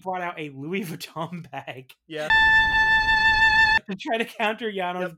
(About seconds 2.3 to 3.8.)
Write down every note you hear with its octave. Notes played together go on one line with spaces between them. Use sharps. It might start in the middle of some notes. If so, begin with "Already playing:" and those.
Already playing: A5
A5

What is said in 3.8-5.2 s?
to try to counter Yano's yep.